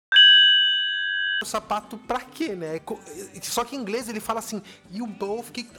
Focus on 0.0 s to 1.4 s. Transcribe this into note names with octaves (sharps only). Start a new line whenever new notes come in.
G6 G#6 F#7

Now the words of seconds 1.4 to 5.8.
o sapato pra quê, né? Só que em inglês ele fala assim: you both kicked